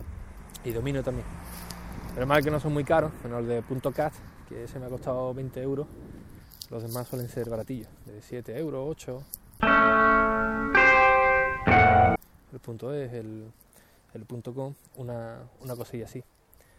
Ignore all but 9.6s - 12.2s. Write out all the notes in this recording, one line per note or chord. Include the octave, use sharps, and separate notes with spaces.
A3 C#4
G4 C5
F2 A2 C3 A#3 F#5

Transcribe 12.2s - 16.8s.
el punto es, el, el punto com, una, una cosilla así.